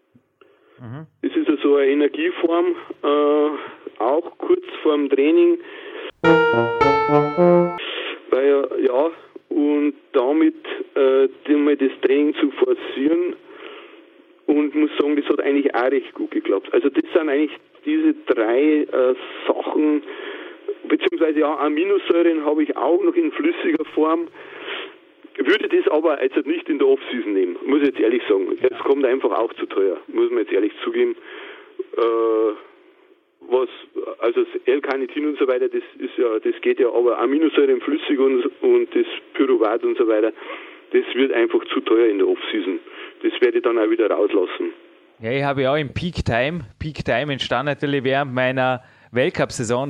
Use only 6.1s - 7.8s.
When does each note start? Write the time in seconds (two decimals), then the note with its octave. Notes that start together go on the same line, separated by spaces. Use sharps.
6.24 E3 A#4
6.53 A#2
6.81 C#3 A4
7.10 D3
7.38 F3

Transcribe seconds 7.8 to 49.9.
weil ja, und damit äh, das Training zu forcieren, und muss sagen, das hat eigentlich auch recht gut geklappt. Also das sind eigentlich diese drei äh, Sachen, beziehungsweise ja, Aminosäuren habe ich auch noch in flüssiger Form. Würde das aber jetzt nicht in der Offseason nehmen, muss ich jetzt ehrlich sagen. Es kommt einfach auch zu teuer, muss man jetzt ehrlich zugeben. Äh, was, also das L-Carnitin und so weiter, das ist ja, das geht ja, aber Aminosäuren flüssig und, und das Pyruvat und so weiter, das wird einfach zu teuer in der Offseason. Das werde ich dann auch wieder rauslassen. Ja, ich habe ja auch im Peak Time, Peak Time entstand natürlich während meiner Weltcup-Saison,